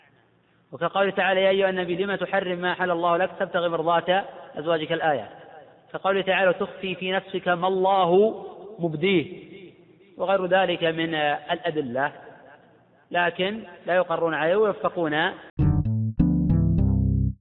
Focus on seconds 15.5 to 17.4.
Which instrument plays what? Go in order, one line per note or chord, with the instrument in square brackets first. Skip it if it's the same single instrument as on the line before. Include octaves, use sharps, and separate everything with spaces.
[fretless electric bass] E1 F#2 D3 D#3
A2
D2 F3 B3 D4
C#2 G#2 E3 B3
C2 G2 C3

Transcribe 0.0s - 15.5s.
وكقوله تعالى يا أيها النبي لم تحرم ما حل الله لك؟ تبتغي مرضات أزواجك. الآية. كقوله تعالى تخفي في نفسك ما الله مبديه. وغير ذلك من الأدلة. لكن لا يقرون عليه ويوفقون